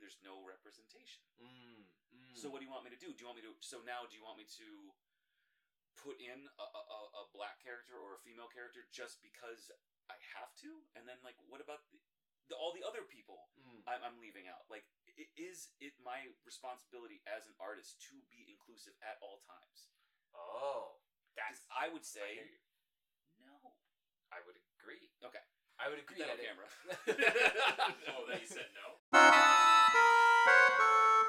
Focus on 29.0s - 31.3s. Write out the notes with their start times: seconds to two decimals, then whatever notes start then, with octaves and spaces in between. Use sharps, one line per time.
29.14 C#4 D#4 F4 F#5 C6 E6
29.32 A5 B5 D#6 E6
29.94 A#4 B5
30.47 C5 C#5 F#5
30.79 A4 C#6